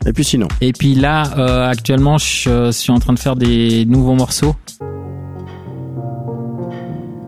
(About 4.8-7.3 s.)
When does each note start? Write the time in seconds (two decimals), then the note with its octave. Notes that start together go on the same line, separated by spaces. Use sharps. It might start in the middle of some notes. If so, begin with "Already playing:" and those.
Already playing: F#1 F#2 C#3 G#4 A#4
5.04 F#3
5.35 F#3
5.66 C2
5.96 A#2
6.28 A#3
6.58 F3
6.89 G#1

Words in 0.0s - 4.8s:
Et puis sinon. Et puis là, euh, actuellement, je suis en train de faire des nouveaux morceaux